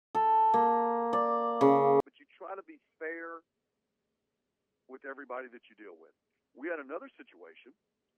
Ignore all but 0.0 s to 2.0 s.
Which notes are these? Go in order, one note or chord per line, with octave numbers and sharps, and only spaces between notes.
A4
A#3
D5
C#3